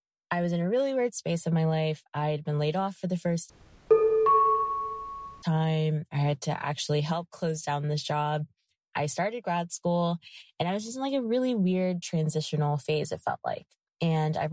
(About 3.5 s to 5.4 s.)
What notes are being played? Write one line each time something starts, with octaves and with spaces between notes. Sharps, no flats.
A4
C#6